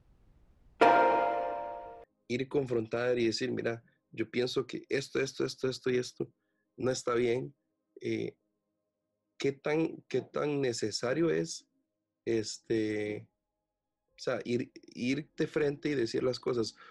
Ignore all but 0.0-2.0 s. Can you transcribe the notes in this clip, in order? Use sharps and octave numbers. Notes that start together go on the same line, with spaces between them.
A#4 C5 D5 F5 G#5 A#5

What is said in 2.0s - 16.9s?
ir confrontar y decir, mira, yo pienso que esto, esto, esto, esto y esto no está bien. Eh, ¿qué, tan, ¿Qué tan necesario es este, o sea, ir, ir de frente y decir las cosas.